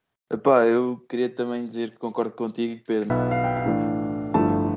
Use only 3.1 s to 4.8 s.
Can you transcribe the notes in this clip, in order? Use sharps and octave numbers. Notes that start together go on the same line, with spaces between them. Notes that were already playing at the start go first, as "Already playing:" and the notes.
Already playing: B1 B2 B3 F4 E5
F5
G5
F5
A2 E3 A3 D4
G1 G2 F3 A3 E4 A5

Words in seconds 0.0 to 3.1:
Epá, eu queria também dizer que concordo contigo, Pedro.